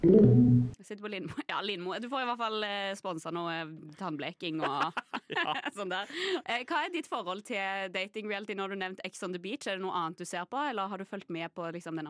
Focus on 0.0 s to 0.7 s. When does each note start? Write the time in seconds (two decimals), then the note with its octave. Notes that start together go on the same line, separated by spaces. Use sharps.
0.03 E3
0.09 F#3
0.14 A3
0.19 G#3
0.24 B2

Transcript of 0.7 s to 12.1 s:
Sitter på Lindmo. Ja, Lindmo. Du får i hvert fall eh, sponsa noe tannbleking og sånn der. Eh, hva er ditt forhold til dating-reality når du nevnte Ex on the Beach? Er det noe annet du ser på, eller har du fulgt med på liksom, den